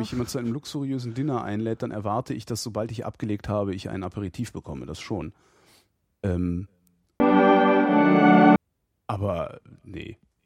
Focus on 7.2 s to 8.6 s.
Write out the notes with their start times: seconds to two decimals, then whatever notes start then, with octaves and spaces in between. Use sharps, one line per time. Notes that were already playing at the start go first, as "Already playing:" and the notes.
Already playing: G3 B3 D4
7.29 G5
7.88 D#3 F#3 A3 D4 F#5